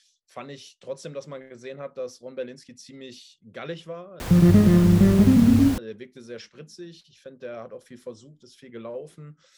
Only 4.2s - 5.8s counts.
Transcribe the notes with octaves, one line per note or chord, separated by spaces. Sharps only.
G1 F3
F3
G2
G#3
G1 F3
G2
G#1 G3
G2 G#3
C4
G#1 A#3
G2 C4
C#4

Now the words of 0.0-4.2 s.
fand ich trotzdem, dass man gesehen hat, dass Ron Berlinski ziemlich gallig war.